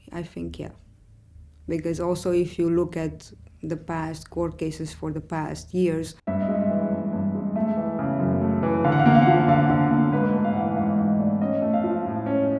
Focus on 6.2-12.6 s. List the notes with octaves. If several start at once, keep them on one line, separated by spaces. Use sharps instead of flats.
G2 E5
D#5
G#3
E5
E3
G2
G2
G#3
A3 E5
E3
C#3
F#2
A3
E3
D3 F5
F#5
F5
A#3 F#5
F5
F#5
F3 F5
D3 F5
D3
A#3
G#2 B4
A3
F5
F#5
E3 F5
G#2 F5
G#2 D#5
A3 D5
C#4 D#5
A3
F5
F3
A2
C#4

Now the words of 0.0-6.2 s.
I think, yeah. Because also, if you look at the past court cases for the past years,